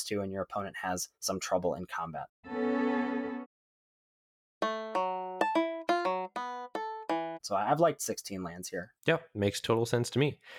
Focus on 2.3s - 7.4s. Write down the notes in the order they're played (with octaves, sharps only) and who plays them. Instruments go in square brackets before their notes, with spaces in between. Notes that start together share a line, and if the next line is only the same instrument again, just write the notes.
[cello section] B3 C#4 A4
[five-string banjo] A3
F#3
A5
E4
F4
F#3
B3
A4
E3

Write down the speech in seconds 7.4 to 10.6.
So I've liked 16 lands here. Yeah, makes total sense to me.